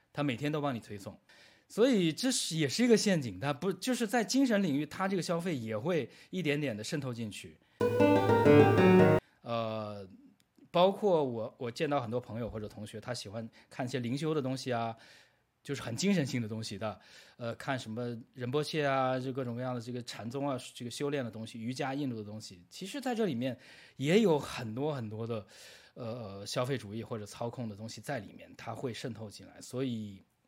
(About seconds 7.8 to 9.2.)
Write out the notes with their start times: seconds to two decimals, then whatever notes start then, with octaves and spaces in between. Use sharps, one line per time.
7.81 B4
8.00 D4
8.16 G4
8.29 A#4
8.45 D3
8.59 G4
8.78 F#3
8.99 D#3